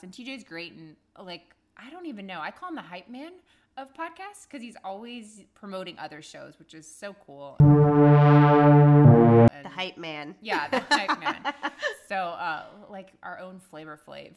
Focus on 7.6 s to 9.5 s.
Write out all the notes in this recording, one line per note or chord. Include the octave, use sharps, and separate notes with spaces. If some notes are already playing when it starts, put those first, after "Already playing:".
Already playing: D3
A#2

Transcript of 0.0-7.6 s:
And TJ's great. And like, I don't even know. I call him the hype man of podcasts because he's always promoting other shows, which is so cool.